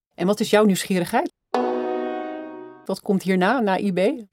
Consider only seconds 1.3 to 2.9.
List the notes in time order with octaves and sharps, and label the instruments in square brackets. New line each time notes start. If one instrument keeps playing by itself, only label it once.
[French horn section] C3 D#4 F#4 [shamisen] B3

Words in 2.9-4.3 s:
Wat komt hierna, na eBay?